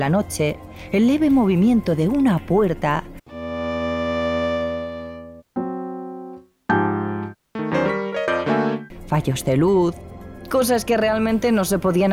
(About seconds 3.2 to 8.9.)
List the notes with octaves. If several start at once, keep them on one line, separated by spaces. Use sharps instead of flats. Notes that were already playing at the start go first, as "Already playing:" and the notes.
E2 D5
F#3 C4
G#2 F3 G4 G#5 A5 G6
D#3 A3
E2 D#3 F#3 C#4 C5 D5
G3 A#4 C#6 B6
A#4 C#5 D#5
F2 F3 D5 D#5 D6 G6
D3 A3 A#3 F#4 E5 G#5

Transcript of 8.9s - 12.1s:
fallos de luz, cosas que realmente no se podían